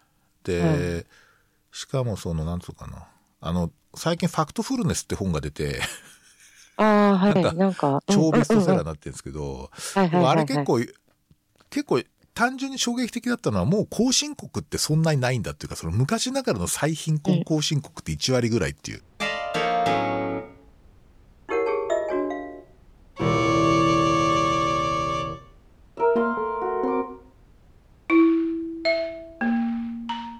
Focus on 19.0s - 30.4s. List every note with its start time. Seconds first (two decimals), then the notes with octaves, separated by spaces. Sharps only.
19.20 D5 D#5 F5 A5 B5 C6
19.54 F3 A#3 D#4 A4 C#5 B5
19.86 A2 F#3 B3 C#4
21.49 D#4 E4 G4 A#4 C#5 F#5
21.66 G4 G#4 C#5 A5
21.90 F4 D#5 E5 E6
22.09 D4 F#4 C#5 G#5
22.30 F5
23.19 D#1 C2 E4 C#5 D5
25.97 A#4 E5
26.16 A#3 D#5 F5 C6
26.37 A3
26.61 F#4
26.83 C4 C6 D6
28.10 E4
28.85 E5
29.41 A#3
30.09 A#5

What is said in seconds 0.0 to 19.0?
で、しかもその、なんつうかな。あの、最近ファクトフルネスって本が出て、ああ、はい。なんかなんか、超ベストセラーうんになってるんですけど、あれ結構、結構 単純に衝撃的だったのはもう後進国ってそんなにないんだっていうか、その昔ながらの最貧困後進国って1割ぐらいっていう。